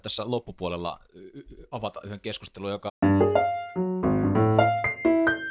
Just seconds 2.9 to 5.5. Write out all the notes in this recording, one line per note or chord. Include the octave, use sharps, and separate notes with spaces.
G2
G#4
F5
F#3
G#1
G2
A2
F5
C7
E4
G6